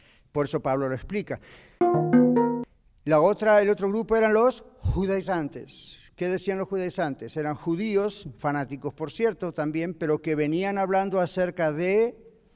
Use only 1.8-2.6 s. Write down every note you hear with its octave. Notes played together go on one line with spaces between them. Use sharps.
F4
D#3
B3
A#4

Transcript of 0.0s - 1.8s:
Por eso Pablo lo explica.